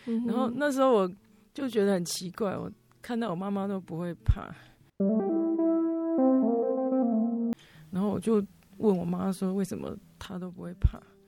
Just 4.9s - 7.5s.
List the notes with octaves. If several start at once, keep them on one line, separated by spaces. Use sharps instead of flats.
G3
A3
G4
E4
E4
C4
A3
A#3
C4
C4
C4
A#3
A3
A#3